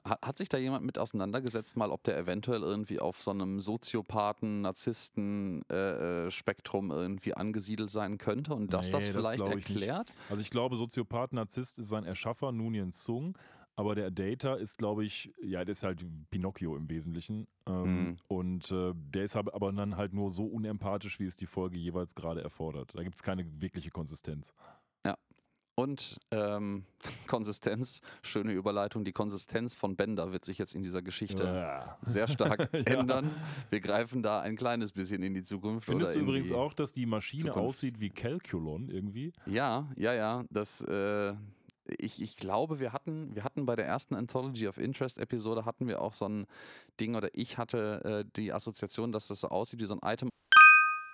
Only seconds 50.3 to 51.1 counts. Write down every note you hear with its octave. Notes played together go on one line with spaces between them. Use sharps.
D#6 G6 D#7